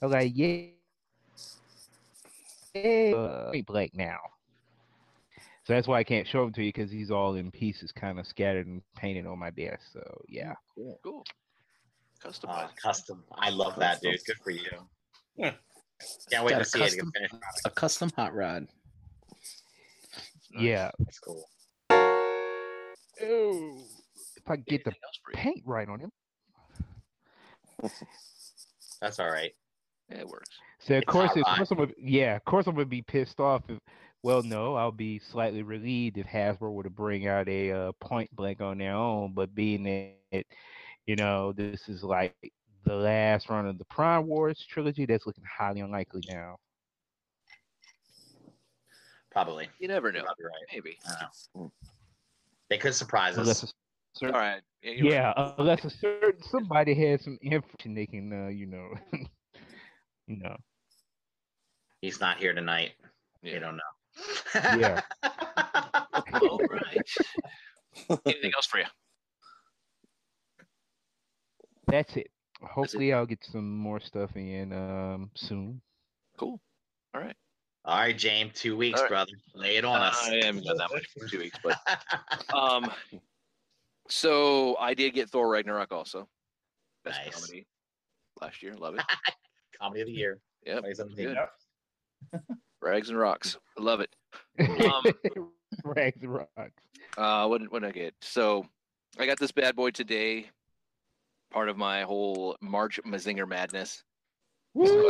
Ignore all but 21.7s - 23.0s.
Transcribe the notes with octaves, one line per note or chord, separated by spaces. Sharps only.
F#4 A#4 C#5 F5 A5